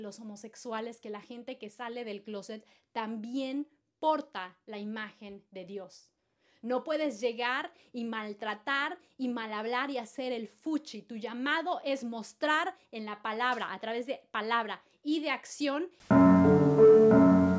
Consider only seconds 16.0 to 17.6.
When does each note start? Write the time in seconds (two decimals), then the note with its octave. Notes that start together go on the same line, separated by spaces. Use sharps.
16.11 F#2
16.45 D3
16.78 A3
17.11 F#2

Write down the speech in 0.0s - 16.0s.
los homosexuales, que la gente que sale del closet, también porta la imagen de Dios. No puedes llegar y maltratar y mal hablar y hacer el fuchi. Tu llamado es mostrar en la palabra, a través de palabra y de acción,